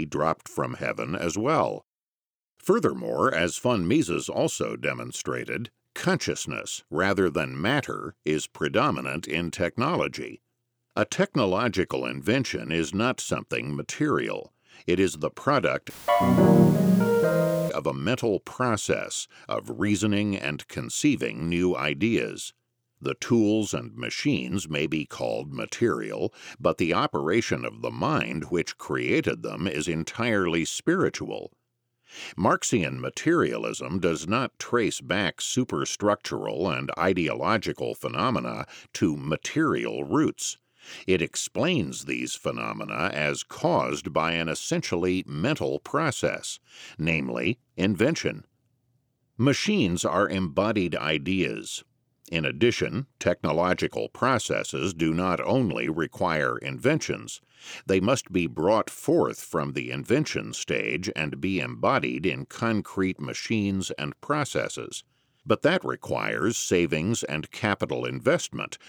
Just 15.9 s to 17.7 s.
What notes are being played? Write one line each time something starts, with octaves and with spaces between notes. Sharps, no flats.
D5 F5 B5 C#6
F#2 B2
A#2 D#3 F#3 G3
F#3 G#3
A#4
E3 C5 D#5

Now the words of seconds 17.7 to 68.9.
of a mental process of reasoning and conceiving new ideas. The tools and machines may be called material, but the operation of the mind which created them is entirely spiritual. Marxian materialism does not trace back superstructural and ideological phenomena to material roots. It explains these phenomena as caused by an essentially mental process, namely, invention. Machines are embodied ideas, in addition, technological processes do not only require inventions, they must be brought forth from the invention stage and be embodied in concrete machines and processes. But that requires savings and capital investment